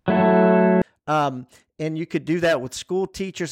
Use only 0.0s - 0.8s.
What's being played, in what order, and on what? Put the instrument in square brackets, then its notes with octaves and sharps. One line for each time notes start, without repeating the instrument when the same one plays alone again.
[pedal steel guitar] F#3 A3 E4 A4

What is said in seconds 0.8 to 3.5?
Um, and you could do that with school teachers.